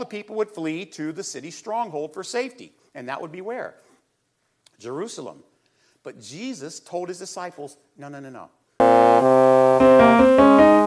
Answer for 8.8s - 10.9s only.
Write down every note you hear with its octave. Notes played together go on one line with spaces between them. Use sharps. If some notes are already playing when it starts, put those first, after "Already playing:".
Already playing: A#2 C4
C3
C3 C4
A#3
C4
G#3 C#4
D#4